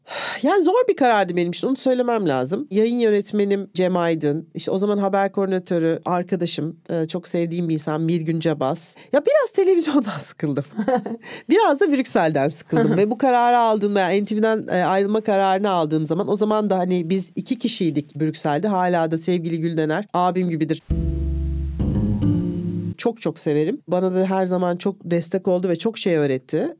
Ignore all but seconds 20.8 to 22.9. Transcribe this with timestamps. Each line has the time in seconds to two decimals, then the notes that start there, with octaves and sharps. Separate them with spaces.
20.90 C#2 E3
21.79 D1 C#2 G2
21.95 A1 G#2
22.22 G#2 E3 F3 D4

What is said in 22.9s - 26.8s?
Çok çok severim. Bana da her zaman çok destek oldu ve çok şey öğretti.